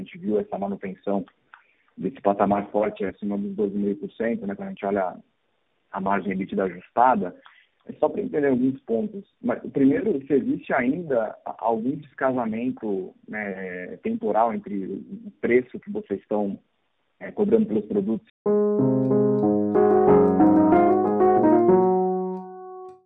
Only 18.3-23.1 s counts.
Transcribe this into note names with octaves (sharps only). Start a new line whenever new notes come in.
G#3
C3
G#3
G#2
G#3 F#4
F#4
F#2 G#4
G#2 D#4
D#4
G#2 F4
F#4
G#3 G#4
F#4
A#2
D#4
F4
F#3 F#4